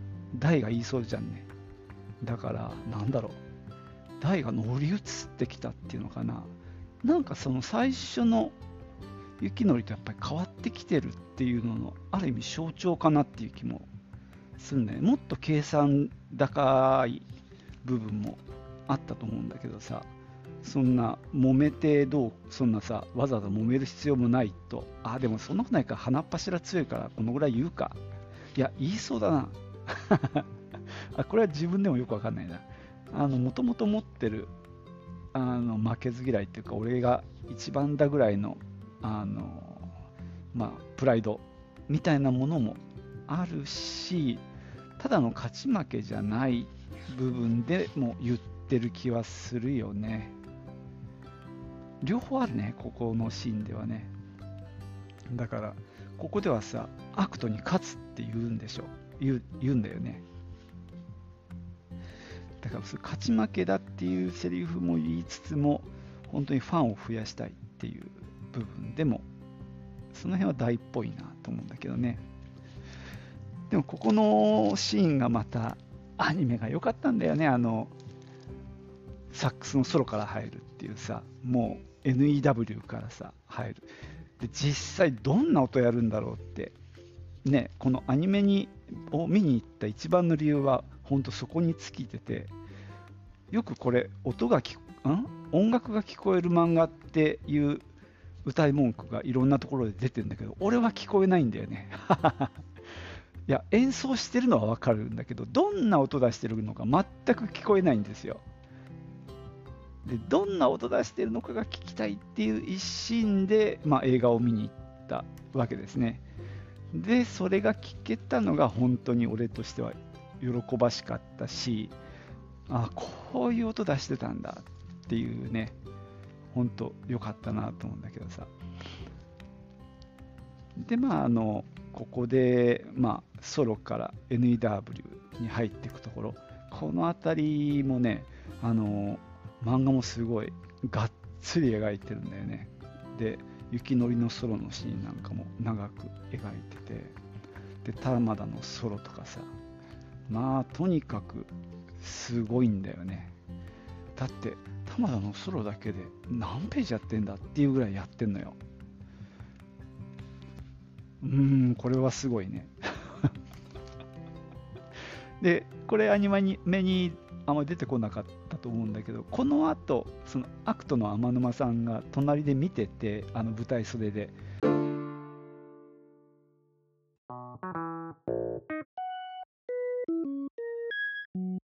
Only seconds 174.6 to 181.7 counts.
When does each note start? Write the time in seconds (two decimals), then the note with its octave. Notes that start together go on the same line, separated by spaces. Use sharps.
174.63 D3 A3 D4 F4
177.30 B2
177.63 F#3
177.75 E3
178.28 A#1
178.70 D#4
178.97 F#5
179.69 B4
180.08 E4
180.25 C#4
180.58 A#4
180.91 G#6
181.35 F#3